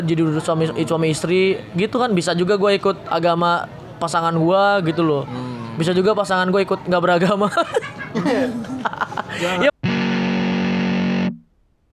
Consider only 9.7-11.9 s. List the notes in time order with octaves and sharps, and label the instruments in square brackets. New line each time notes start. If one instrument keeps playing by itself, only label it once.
[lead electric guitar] F#3 A#3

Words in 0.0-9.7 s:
jadi suami suami istri gitu kan bisa juga gue ikut agama pasangan gue gitu loh. Bisa juga pasangan gue ikut nggak beragama. ya